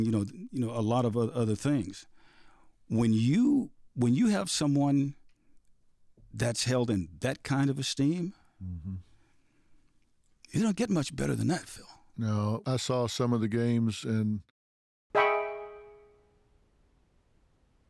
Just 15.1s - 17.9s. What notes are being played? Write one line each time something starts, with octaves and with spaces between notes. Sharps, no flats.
G#4 D#5 E5 G5 B5 C#6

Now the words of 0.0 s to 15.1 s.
you know you know a lot of other things. When you when you have someone that's held in that kind of esteem. Mm-hmm you don't get much better than that, Phil. No, I saw some of the games and